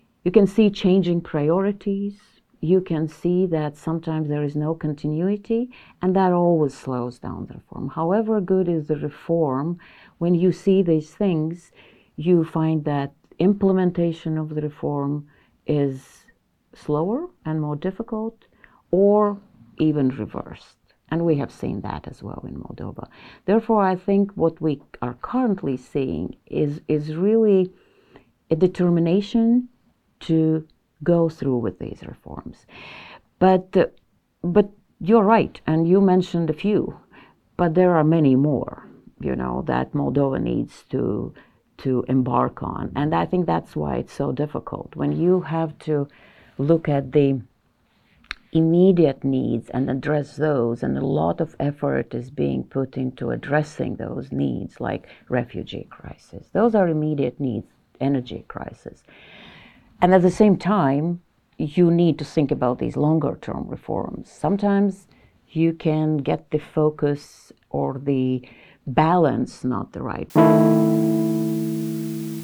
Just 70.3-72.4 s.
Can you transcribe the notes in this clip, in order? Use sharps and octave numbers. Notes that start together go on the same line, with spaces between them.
D#3 A3 E4